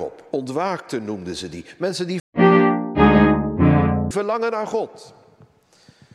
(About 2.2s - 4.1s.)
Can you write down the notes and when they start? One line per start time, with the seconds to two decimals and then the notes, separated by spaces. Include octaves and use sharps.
2.35 F3 A#3 D4 G4
2.96 D2 D3 G#3 D#4 G#4
3.58 F2 D3 G#3